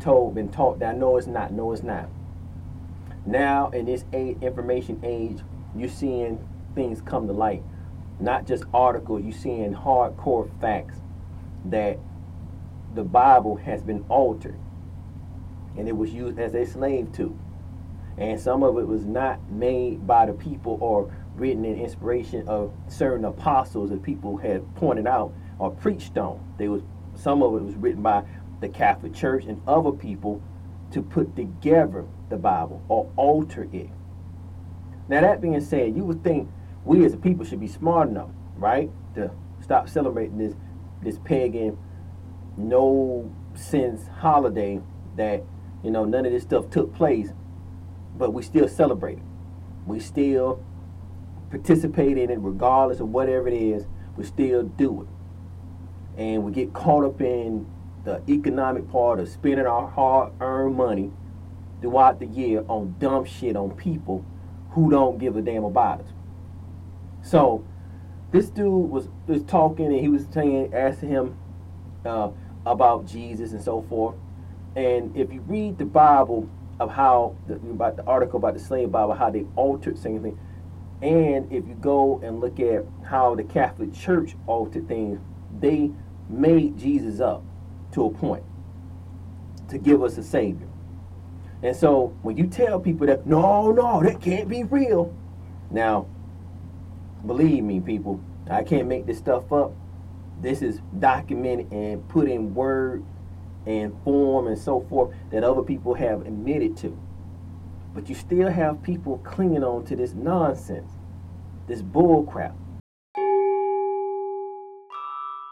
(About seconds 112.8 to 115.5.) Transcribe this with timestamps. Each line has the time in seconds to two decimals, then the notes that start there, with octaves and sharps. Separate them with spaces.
113.15 G4 G#5
114.90 B5 D6 E6